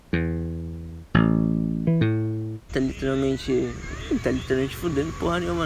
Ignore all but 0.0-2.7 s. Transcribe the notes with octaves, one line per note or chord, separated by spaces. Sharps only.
E2
A1
E3
A2